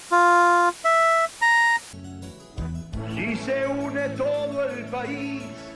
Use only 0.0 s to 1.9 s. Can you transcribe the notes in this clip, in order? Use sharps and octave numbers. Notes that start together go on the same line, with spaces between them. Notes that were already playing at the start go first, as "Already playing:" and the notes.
F4
E5
A#5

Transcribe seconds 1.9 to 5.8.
Si se une todo el país,